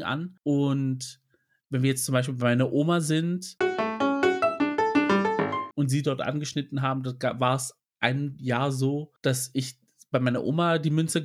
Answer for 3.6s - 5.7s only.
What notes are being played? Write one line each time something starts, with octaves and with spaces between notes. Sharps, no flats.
F#4
A3
C#4
F#4
E5
D4
A4
D4
G3
A4
G#1
C6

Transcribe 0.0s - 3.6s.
an. Und wenn wir jetzt zum Beispiel bei meiner Oma sind